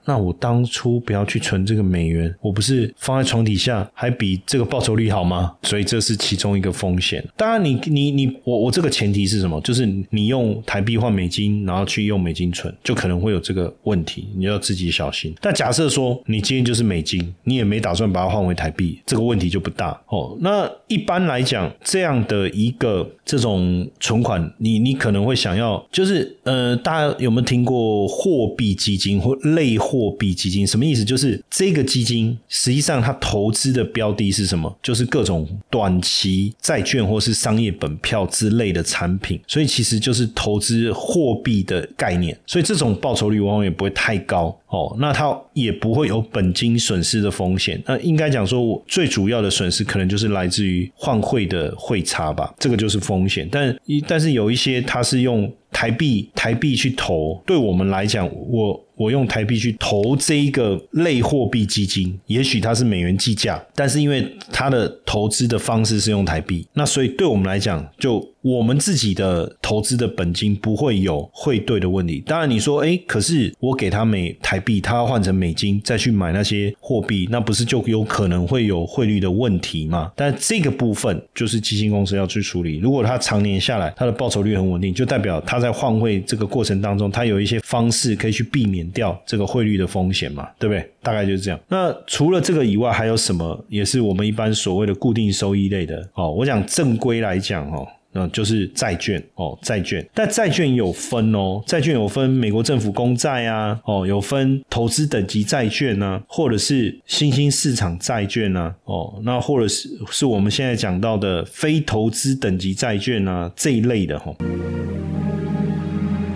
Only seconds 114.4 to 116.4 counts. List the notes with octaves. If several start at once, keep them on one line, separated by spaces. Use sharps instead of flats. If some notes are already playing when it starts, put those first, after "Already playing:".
Already playing: F2 D3 F3 A#3 A#4
F2 D#3 G3
G#3 G#4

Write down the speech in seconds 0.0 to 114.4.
那我当初不要去存这个美元，我不是放在床底下，还比这个报酬率好吗？所以这是其中一个风险。当然，你你你我我这个前提是什么？就是你用台币换美金，然后去用美金。存就可能会有这个问题，你要自己小心。但假设说你今天就是美金，你也没打算把它换回台币，这个问题就不大哦。那一般来讲，这样的一个这种存款，你你可能会想要，就是呃，大家有没有听过货币基金或类货币基金？什么意思？就是这个基金实际上它投资的标的是什么？就是各种短期债券或是商业本票之类的产品，所以其实就是投资货币的概念。所以这种报酬率往往也不会太高高哦，那它也不会有本金损失的风险。那应该讲说，我最主要的损失可能就是来自于换汇的汇差吧，这个就是风险。但一但是有一些它是用台币台币去投，对我们来讲，我我用台币去投这一个类货币基金，也许它是美元计价，但是因为它的投资的方式是用台币，那所以对我们来讲就。我们自己的投资的本金不会有汇兑的问题。当然，你说，哎，可是我给他美台币，他要换成美金再去买那些货币，那不是就有可能会有汇率的问题吗？但这个部分就是基金公司要去处理。如果他常年下来，他的报酬率很稳定，就代表他在换汇这个过程当中，他有一些方式可以去避免掉这个汇率的风险嘛？对不对？大概就是这样。那除了这个以外，还有什么也是我们一般所谓的固定收益类的？哦，我想正规来讲，哦。嗯，就是债券哦，债券，但债券有分哦，债券有分美国政府公债啊，哦，有分投资等级债券啊，或者是新兴市场债券啊，哦，那或者是是我们现在讲到的非投资等级债券啊这一类的哈。